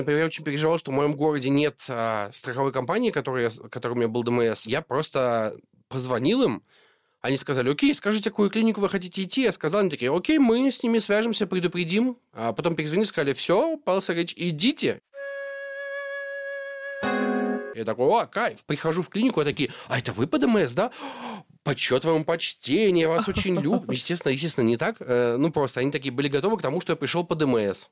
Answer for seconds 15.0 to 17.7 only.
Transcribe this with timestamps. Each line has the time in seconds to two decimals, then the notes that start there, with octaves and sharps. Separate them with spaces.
15.14 C#5
17.03 G#3 B3 C4 F#4 G#4 C5